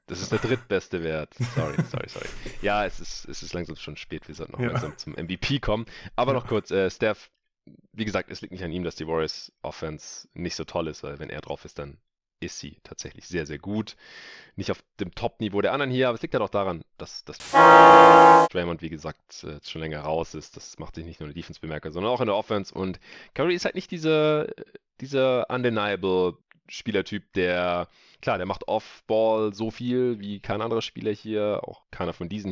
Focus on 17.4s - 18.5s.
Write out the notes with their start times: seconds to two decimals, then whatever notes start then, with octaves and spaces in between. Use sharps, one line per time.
17.55 D#3 E3 C#4 D#4 F4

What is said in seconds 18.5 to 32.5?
Draymond, wie gesagt, äh, schon länger raus ist. Das macht sich nicht nur in der Defense bemerkbar, sondern auch in der Offense. Und Curry ist halt nicht dieser, dieser undeniable Spielertyp, der, klar, der macht Off-Ball so viel wie kein anderer Spieler hier, auch keiner von diesen